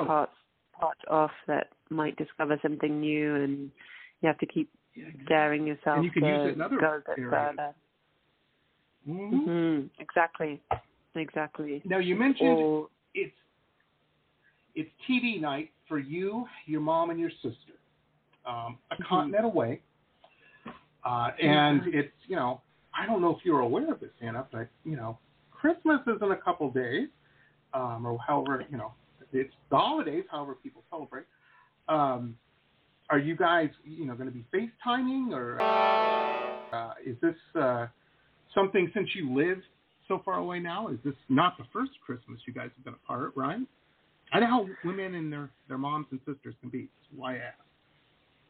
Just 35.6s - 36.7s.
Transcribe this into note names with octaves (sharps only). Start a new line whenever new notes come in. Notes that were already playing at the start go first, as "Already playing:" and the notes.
Already playing: B2 G3 A3
E2 B2 G3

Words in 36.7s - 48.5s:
uh, is this uh, something since you live so far away now? Is this not the first Christmas you guys have been apart, right? I know how women and their, their moms and sisters can be. That's why I ask.